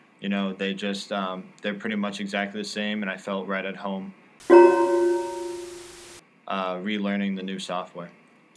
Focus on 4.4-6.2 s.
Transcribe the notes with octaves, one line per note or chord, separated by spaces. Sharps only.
F4 F#4 C#5 A#5